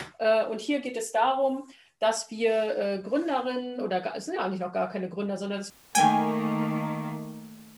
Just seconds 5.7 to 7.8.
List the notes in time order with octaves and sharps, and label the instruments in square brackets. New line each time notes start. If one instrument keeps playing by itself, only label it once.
[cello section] D#3 A3 A#3 [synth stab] G5 G#5